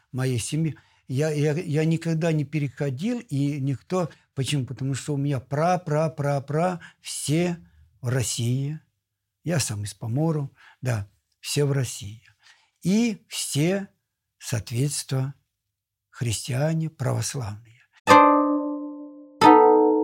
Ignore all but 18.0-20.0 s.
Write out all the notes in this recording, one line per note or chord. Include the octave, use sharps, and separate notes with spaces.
D4 C5 D5 D#5 A5
B3 D#4 A4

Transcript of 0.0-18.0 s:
моей семье. Я, я, я никогда не переходил, и никто... Почему? Потому что у меня пра-пра-пра-пра все в России. Я сам из Помору, да, все в России. И все, соответственно, христиане православные.